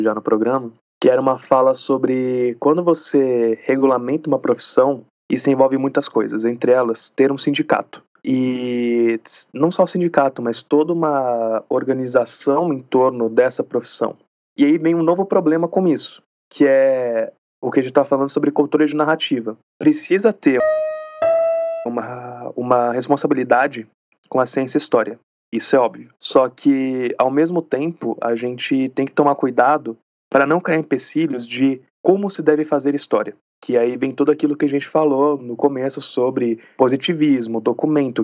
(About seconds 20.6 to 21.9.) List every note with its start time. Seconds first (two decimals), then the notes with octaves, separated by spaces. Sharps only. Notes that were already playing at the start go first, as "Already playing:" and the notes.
Already playing: D#5
21.22 E5